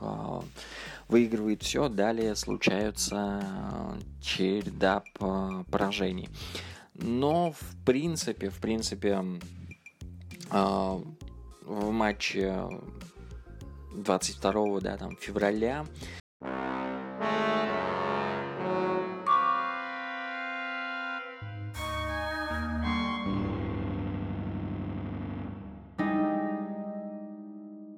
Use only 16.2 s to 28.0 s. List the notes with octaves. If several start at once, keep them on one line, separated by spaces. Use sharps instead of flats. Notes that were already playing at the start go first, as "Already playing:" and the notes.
C2
G#1 G#3 A3
C#2 F#2
G#1 A2 F#3
C4 B4 F5 C#6 D6
G#2
D2 D#4 C#6
G#5
D#2 A#3
D3 G3 A#3 C6 C#6
D1 G2
G3 G#3 D#4 E4